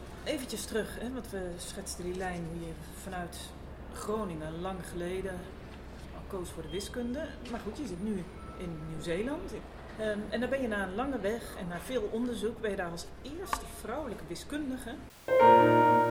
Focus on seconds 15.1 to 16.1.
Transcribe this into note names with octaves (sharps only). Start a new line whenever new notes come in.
C5
A#2 A#4
D#4
A#2